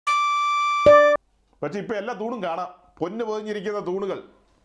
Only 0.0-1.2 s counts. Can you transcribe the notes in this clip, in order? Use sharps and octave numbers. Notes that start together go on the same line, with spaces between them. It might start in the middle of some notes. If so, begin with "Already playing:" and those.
D6
D5